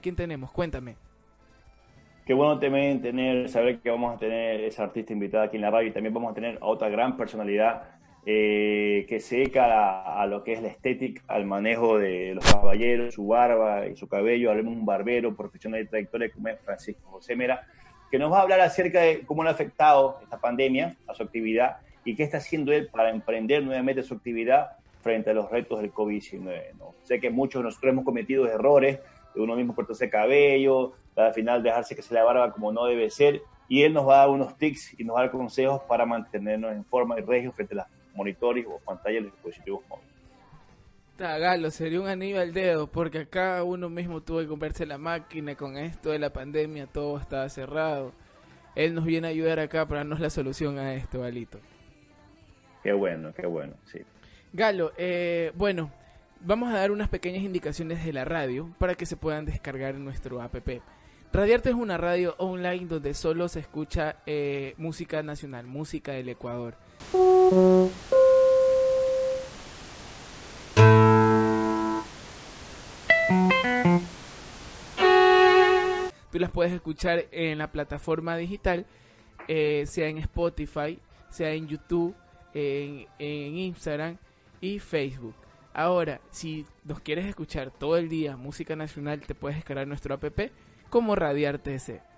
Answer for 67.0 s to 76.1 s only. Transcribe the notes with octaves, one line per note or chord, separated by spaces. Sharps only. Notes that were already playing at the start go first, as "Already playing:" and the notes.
F#4
F#3
C5
A2 A3
E5
F#3
C5
B3
F3
F#4 G#4